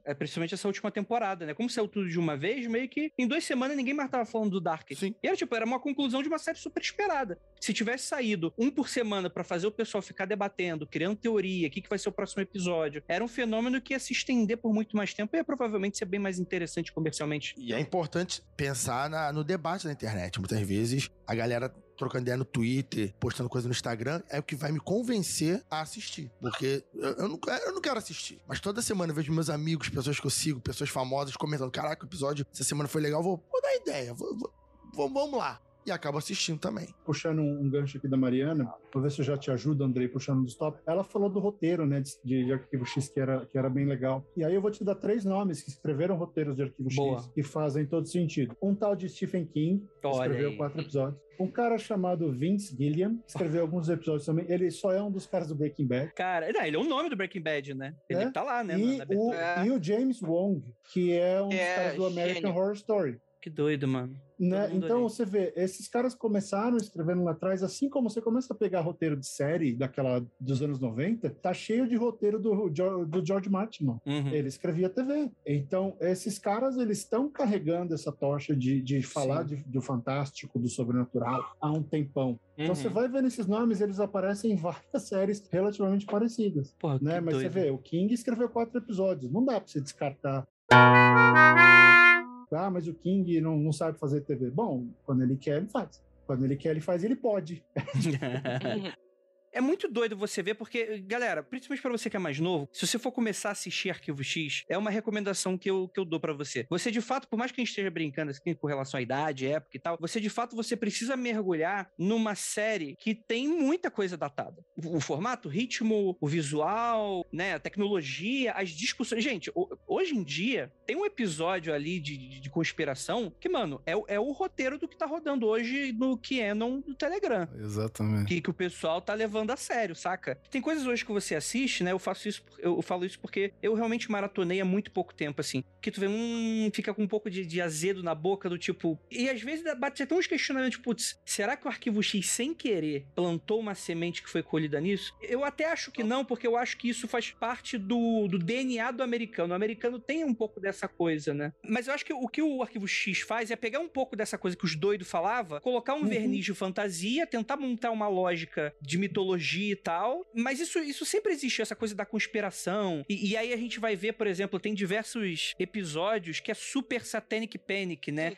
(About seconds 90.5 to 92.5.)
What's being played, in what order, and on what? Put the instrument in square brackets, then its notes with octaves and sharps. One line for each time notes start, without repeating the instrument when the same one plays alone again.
[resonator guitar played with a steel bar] B2 [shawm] A#4
[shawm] B4
A#4
D#4
F4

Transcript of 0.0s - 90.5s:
É principalmente essa última temporada, né? Como saiu tudo de uma vez, meio que em duas semanas ninguém mais tava falando do Dark. Sim. E era tipo, era uma conclusão de uma série super esperada. Se tivesse saído um por semana pra fazer o pessoal ficar debatendo, criando teoria, o que, que vai ser o próximo episódio, era um fenômeno que ia se estender por muito mais tempo e ia provavelmente ser bem mais interessante comercialmente. E é importante pensar na- no debate na internet. Muitas vezes a galera trocando ideia no Twitter, postando coisa no Instagram, é o que vai me convencer a assistir. Porque eu, eu não, eu não quero assistir. Mas toda semana eu vejo meus amigos, pessoas que eu sigo, pessoas famosas comentando: caraca, o episódio essa semana foi legal, vou, vou dar ideia, vou- vou- vamos lá. E acabo assistindo também. puxando um, gancho aqui da Mariana, vou ver se eu já te ajudo, Andrei, puxando dos top. Ela falou do roteiro, né, de, de Arquivo X, que era, que era bem legal. E aí eu vou te dar três nomes que escreveram roteiros de Arquivo Boa. X que fazem todo sentido. Um tal de Stephen King, que Olha escreveu aí. quatro episódios. Um cara chamado Vince Gilliam, que escreveu alguns episódios também. Ele só é um dos caras do Breaking Bad. Cara, não, ele é o nome do Breaking Bad, né? Ele É? tá lá, né? na- E na o, abertura. É. e o James Wong, que é um dos É, caras do American gênio. Horror Story. Que doido, mano. Né? Então ali. você vê, esses caras começaram escrevendo lá atrás, assim como você começa a pegar roteiro de série daquela dos anos 90, tá cheio de roteiro do, do George Martin. Uhum. Ele escrevia TV. Então, esses caras, eles estão carregando essa tocha de, de falar de- do fantástico, do sobrenatural, há um tempão. Então, Uhum. você vai vendo esses nomes, eles aparecem em várias séries relativamente parecidas. Porra, Né? Mas doido. você vê, o King escreveu quatro episódios. Não dá pra você descartar.